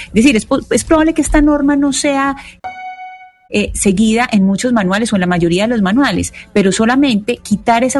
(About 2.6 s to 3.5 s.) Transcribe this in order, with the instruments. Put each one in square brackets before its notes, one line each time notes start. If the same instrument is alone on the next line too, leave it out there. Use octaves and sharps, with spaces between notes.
[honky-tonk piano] F#5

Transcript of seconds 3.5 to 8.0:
seguida en muchos manuales o en la mayoría de los manuales, pero solamente quitar esa